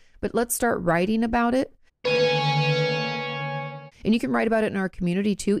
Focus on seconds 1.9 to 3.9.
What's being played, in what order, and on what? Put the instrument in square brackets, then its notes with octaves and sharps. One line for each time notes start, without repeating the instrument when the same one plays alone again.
[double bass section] D3 D#3 A#3 [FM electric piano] B4 [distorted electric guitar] C#5 G#5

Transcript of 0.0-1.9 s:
But let's start writing about it.